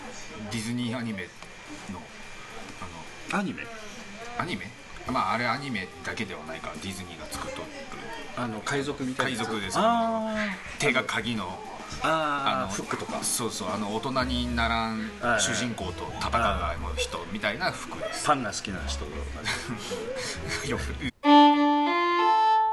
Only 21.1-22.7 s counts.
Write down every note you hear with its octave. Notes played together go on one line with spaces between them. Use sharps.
D4
D4
F4
A4